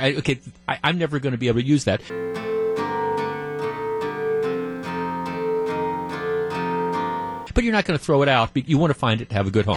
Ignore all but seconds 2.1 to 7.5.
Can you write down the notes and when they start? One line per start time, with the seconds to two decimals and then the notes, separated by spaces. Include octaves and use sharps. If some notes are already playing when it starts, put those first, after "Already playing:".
Already playing: A2 F3 C4 F4
2.34 A#2 A3 C4
2.76 G2 D3 G3 A#3 D4
3.17 D3 A3 D4
3.59 A#2 A3 D#4
4.01 D3 G3 D4
4.43 C3 F3 C4
4.83 F2 C3 F3 C4 D#4
5.26 D#3 A3 C4
5.66 F2 C3 D#3 A#3 D#4
6.09 D3 A3 D4 F4
6.50 C3 F3 A3 C4 D#4
6.92 G2 F3 A#3 D4 F4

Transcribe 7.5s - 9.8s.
But you're not going to throw it out. but You want to find it to have a good home.